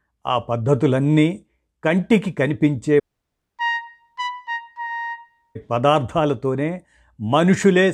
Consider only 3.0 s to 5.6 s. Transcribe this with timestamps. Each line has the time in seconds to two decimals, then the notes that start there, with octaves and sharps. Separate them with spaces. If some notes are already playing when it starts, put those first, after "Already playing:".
3.60 A#5
4.19 B5
4.48 A#5
4.78 A#5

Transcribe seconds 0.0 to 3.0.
ఆ పద్ధతులన్నీ కంటికి కనిపించే